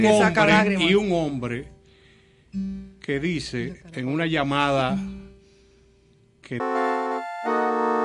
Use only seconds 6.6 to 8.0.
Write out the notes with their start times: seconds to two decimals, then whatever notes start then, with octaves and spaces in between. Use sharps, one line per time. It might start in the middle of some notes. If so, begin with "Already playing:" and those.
Already playing: C4 F#4 A4
6.74 F5 A5
7.10 F5 A5
7.45 A#3 D#4 F#4 A4 D#5 F#5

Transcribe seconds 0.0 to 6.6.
hombre, y un hombre que dice en una llamada que